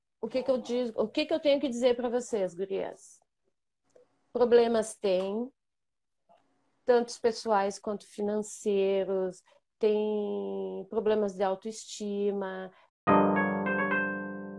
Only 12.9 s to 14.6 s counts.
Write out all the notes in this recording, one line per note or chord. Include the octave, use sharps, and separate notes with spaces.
G2 D3 F3 A#3 D#5
C#5
C5
C#5
C5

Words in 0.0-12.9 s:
o que que eu digo, o que que eu tenho que dizer para vocês, gurias? Problemas tem, tantos pessoais quanto financeiros, tem problemas de autoestima,